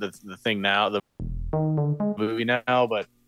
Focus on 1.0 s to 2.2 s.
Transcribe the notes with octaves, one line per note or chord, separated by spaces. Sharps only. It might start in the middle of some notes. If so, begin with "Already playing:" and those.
E1
D#3
D3
G#3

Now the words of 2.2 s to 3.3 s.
movie now, but